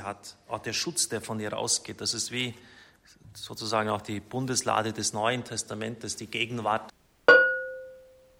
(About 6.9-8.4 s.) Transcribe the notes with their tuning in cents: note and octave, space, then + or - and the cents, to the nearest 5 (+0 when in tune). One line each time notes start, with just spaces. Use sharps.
C5 -15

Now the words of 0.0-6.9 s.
hat, auch der Schutz, der von ihr ausgeht. Das ist wie sozusagen auch die Bundeslade des Neuen Testamentes, die Gegenwart